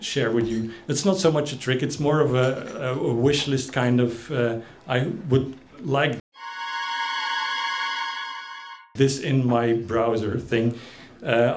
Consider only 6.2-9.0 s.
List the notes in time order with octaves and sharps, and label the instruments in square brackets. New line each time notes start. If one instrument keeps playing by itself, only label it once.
[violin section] A#5 C6 C#6 F#6 G#6